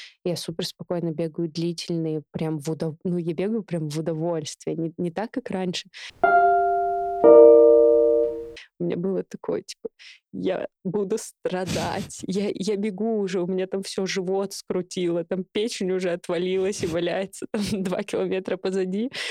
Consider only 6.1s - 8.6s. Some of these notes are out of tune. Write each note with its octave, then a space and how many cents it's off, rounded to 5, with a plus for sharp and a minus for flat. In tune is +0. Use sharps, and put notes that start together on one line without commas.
G4 +0 F5 +0
E4 +0 A#4 +0 D5 +20